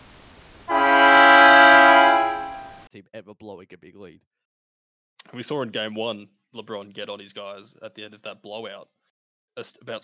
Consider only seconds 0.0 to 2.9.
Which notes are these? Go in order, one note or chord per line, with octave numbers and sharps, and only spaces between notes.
C#4 E4 F4 G#4 G5 B5